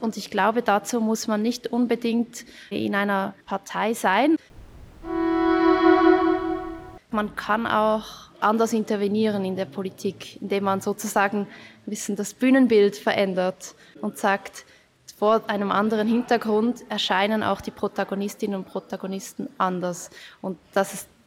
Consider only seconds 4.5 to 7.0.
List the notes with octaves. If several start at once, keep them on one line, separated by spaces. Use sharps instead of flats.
E4 F#4